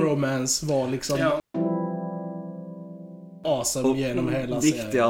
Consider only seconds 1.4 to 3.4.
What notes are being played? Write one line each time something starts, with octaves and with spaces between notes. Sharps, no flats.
E3 F3 G3 C4 E4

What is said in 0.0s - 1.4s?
bromance var liksom Ja.